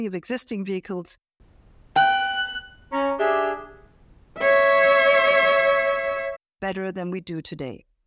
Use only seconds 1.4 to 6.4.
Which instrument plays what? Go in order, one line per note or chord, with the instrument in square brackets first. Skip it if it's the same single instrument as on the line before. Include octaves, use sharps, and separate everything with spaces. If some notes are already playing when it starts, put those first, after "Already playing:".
[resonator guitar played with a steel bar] G5 [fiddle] F#6
[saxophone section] C#4 [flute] A#5
[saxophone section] D4 G4 E5 [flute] G#4
[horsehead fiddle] C#5 E5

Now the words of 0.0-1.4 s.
of existing vehicles